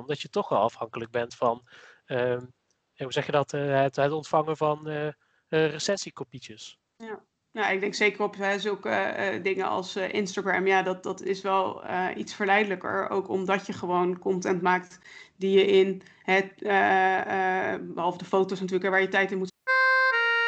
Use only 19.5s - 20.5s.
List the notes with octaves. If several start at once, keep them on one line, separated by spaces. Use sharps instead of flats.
C5
A#4